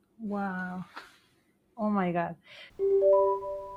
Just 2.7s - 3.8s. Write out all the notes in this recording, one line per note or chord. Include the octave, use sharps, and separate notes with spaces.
G4
G4
D5
B5